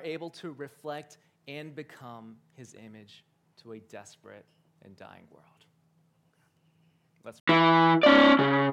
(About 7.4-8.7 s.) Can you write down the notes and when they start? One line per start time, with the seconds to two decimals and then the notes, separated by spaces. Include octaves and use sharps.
7.49 E3
8.03 C#4 D5
8.39 C#3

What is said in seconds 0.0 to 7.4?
able to reflect and become His image to a desperate and dying world. Let's